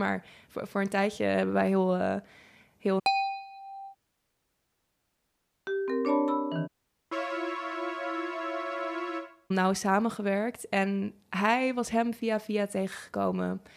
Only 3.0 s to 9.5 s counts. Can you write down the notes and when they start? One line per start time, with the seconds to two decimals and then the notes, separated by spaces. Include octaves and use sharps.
3.06 G5
5.67 G4
5.88 C4 A#4
6.05 D4 C#5 D5 A5 B5
6.28 B5 E6
6.52 D#3 E3
7.11 E4 F4 C#5 E5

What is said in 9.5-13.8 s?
nauw samengewerkt. En hij was hem via via tegengekomen.